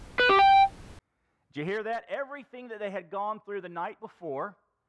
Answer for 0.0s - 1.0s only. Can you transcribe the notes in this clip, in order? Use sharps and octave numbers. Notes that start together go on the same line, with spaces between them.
B4
G4
G5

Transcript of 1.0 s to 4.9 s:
Did you hear that? Everything that they had gone through the night before